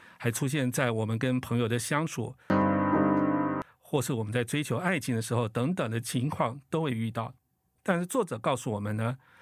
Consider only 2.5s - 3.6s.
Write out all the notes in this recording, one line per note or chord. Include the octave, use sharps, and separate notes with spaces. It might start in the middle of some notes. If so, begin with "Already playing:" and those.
Already playing: G2 D3 G3 C4 D#4
D3 G3 C4 D#4